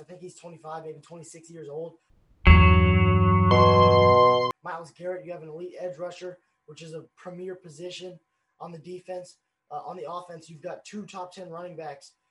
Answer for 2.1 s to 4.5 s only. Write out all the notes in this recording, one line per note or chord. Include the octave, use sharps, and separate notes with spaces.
E2 G2 F#3
B2 C6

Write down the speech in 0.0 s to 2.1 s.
I think he's 25, maybe 26 years old.